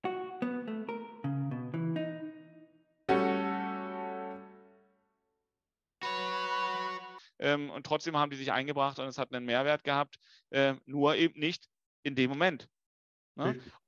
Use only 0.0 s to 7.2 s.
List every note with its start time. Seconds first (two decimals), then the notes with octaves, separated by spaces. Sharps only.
0.05 F#4
0.42 B3
0.68 A3
0.89 A#4
1.24 C#3
1.51 B2
1.74 E3
1.96 D#4
3.09 G3 A3 C#4 F#4 A4
6.03 F#4 B4 C#5 B5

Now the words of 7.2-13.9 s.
ähm, und trotzdem haben die sich eingebracht und es hat einen Mehrwert gehabt, äh, nur eben nicht in dem Moment. Ne?